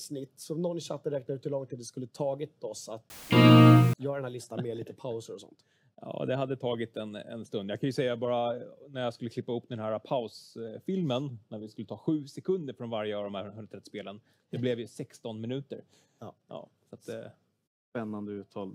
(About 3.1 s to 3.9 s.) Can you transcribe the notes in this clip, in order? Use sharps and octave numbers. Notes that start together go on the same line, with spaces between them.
B2 F3 A#3 D#4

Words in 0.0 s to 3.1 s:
snitt, så någon i chatten räknar ut hur lång tid det skulle tagit oss att